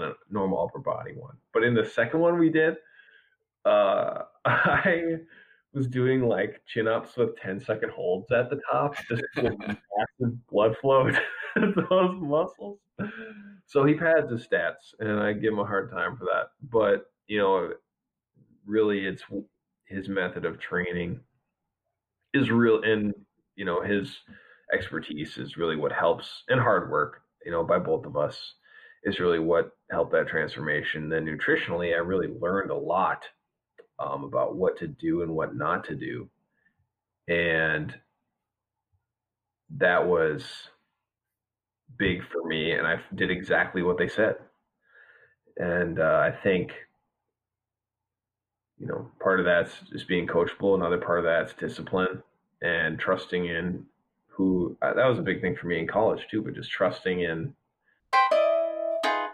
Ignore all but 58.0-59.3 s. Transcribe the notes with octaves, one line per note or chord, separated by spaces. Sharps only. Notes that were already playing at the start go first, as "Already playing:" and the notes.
B4 C5 G5 C6
E4 D5 D#5
D#4 F4 G#4 B4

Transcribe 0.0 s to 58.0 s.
a normal upper body one. But in the second one we did, uh, I was doing like chin ups with 10 second holds at the top, just massive blood flow to those muscles. So he pads his stats, and I give him a hard time for that. But, you know, really it's his method of training is real, and, you know, his expertise is really what helps, and hard work, you know, by both of us is really what helped that transformation. Then nutritionally, I really learned a lot um, about what to do and what not to do. And that was big for me. And I did exactly what they said. And uh, I think, you know, part of that's just being coachable. Another part of that's discipline and trusting in who uh, that was a big thing for me in college too, but just trusting in